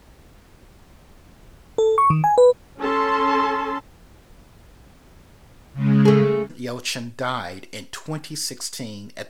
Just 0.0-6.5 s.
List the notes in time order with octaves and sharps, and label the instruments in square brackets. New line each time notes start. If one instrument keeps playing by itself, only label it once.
[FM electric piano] A4
C#6
D#3
G#5
B4
[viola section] C#4 A4 A5 C6
[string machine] C#3 G#3
[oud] A3 G#4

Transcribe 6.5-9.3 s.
Yelchin died in 2016 at